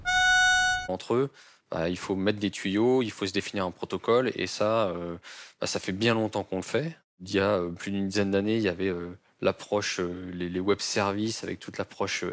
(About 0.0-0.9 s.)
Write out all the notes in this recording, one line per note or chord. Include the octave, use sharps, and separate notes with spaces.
F#5